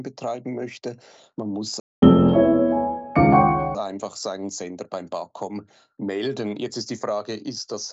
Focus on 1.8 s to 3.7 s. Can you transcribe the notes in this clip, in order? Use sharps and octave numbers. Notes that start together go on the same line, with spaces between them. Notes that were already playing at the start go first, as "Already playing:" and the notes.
F1 F2 G#4 E6 G7
B3 E4 C#5
G#5
C#2 D#3 F5 D6 C#7
C#5 F#5 G5 C6 C#6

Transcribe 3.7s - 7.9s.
einfach seinen Sender beim BAKOM melden. Jetzt ist die Frage, ist das